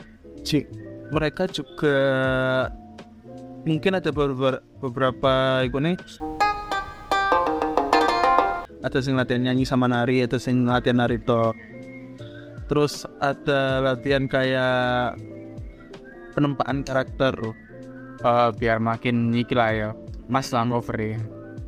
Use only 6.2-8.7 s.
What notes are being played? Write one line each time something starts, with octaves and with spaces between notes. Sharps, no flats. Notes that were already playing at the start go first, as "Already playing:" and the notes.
Already playing: D#3
G#4
G4
G4
F3
D#3
D#3
C#3
D#3 F4
G4
A#3 F4
C4
G3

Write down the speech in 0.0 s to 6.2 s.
Cik, mereka juga mungkin ada beberapa beberapa nih